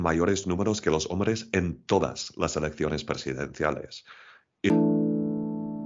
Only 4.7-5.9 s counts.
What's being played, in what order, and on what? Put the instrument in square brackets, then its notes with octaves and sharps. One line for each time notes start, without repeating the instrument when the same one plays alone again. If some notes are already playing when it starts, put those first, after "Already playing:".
Already playing: [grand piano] E3 A3 D4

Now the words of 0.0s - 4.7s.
mayores números que los hombres en todas las elecciones presidenciales. Y